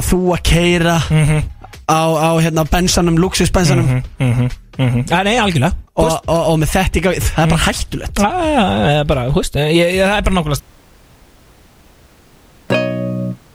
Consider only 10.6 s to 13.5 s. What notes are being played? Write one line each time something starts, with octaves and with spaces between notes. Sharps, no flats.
B1 C#5 D#5